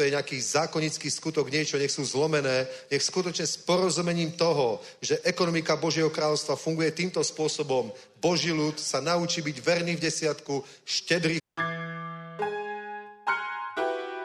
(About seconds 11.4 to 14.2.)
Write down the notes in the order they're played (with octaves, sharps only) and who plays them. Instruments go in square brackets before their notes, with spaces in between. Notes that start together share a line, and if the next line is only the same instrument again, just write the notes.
[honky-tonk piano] E3 D6 G#6 A6 C7
G#3 G#5
G#5 A#5 C6 F6 F#6 C#7
E4 F#4 G4 B4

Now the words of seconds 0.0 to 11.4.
je nejaký zákonický skutok, niečo, nech sú zlomené. Nech skutočne s porozumením toho, že ekonomika Božieho kráľovstva funguje týmto spôsobom. Boží ľud sa naučí byť verný v desiatku, štedrý